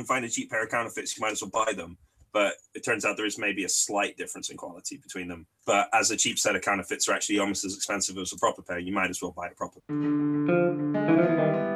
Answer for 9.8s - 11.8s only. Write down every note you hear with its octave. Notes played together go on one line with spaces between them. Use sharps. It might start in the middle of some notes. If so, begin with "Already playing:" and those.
D3
D3
D3
D3
D3 F3
D3
D3
G#3
E3 E4
F3
B3
E3
D#3 G3
B3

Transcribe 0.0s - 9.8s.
find a cheap pair of counterfeits, you might as well buy them. But it turns out there is maybe a slight difference in quality between them. But as a cheap set of counterfeits are actually almost as expensive as a proper pair, you might as well buy a proper